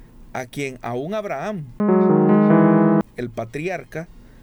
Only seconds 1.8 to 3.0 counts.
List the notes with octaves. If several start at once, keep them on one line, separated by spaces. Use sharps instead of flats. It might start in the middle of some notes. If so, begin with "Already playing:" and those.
Already playing: G#3
F#3
D#3
G#3
E3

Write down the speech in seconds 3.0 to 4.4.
el patriarca,